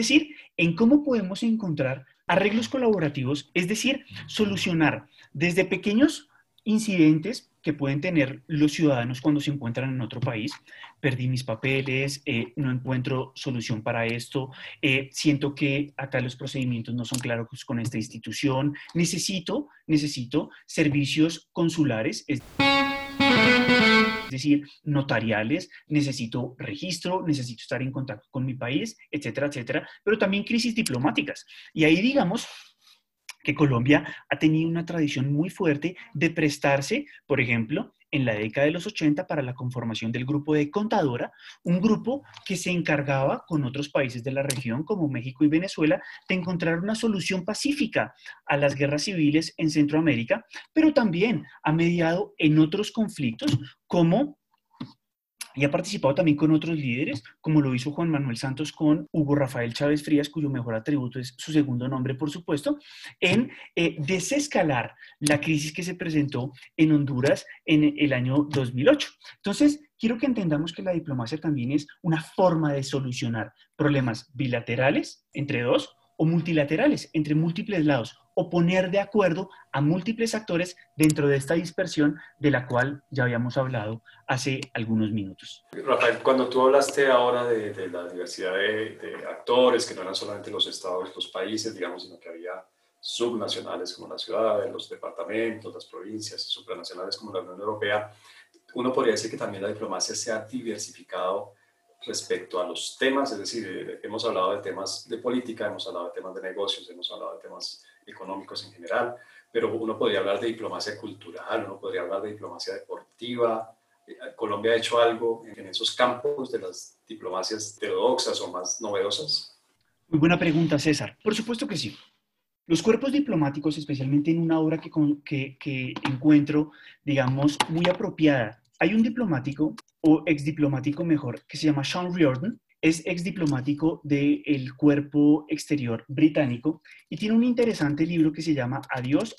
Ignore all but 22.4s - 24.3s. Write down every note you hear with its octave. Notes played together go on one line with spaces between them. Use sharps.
C#4
C#4
B3
A3
B3
B3
A3